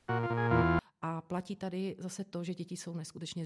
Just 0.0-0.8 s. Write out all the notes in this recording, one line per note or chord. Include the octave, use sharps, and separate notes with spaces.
A#2 F#4
F4
A#2
G#4
E2 F4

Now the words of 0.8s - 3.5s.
A platí tady zase to, že děti jsou neskutečně